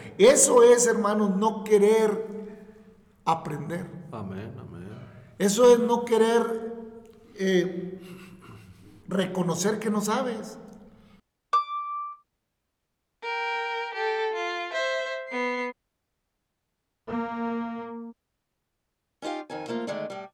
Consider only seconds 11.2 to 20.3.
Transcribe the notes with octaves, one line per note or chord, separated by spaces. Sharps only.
D6
A#4 G5
G4 A4
F4
C5 E5
B3 C7
A#3
C#4 D#4 F4 G4 F5
F2 D#3 G#5
F3 A3 A#3 F4
D3 D#3 G#3 A3 D4
A2 G3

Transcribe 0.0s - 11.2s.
Eso es, hermanos, no querer aprender. Amén, amén. Eso es no querer eh, reconocer que no sabes.